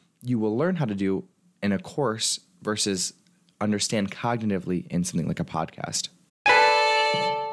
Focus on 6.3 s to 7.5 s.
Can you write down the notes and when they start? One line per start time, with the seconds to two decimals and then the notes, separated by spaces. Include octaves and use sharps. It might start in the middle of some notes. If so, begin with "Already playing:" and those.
6.46 A4 B4 D5 G#5